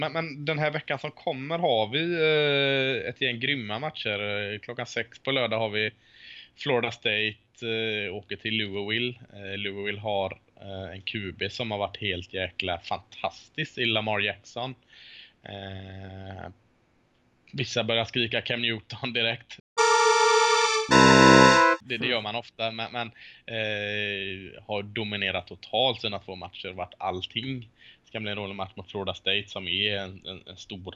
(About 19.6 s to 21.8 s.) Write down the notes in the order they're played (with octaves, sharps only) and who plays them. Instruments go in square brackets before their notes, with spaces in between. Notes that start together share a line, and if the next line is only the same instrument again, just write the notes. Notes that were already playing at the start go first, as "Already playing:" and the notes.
[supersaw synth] A4 D6 [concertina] A#4
[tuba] C2 [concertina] E4 B4 C5 [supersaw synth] A5 A#5